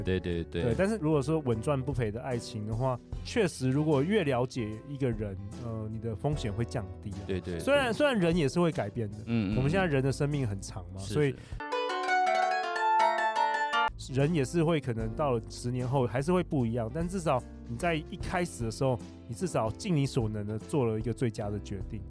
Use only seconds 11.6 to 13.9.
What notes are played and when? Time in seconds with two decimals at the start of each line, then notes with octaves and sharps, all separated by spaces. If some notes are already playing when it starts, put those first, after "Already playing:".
Already playing: D4 A4
11.72 B4
11.89 F#4 C5
12.03 G5
12.08 F#5
12.26 A3 G5
12.35 F#5
12.42 G5
12.51 G#5
12.63 F4
12.76 A5
12.99 A3 A#5
13.18 A5
13.36 D4 A#5
13.54 A5
13.73 A#3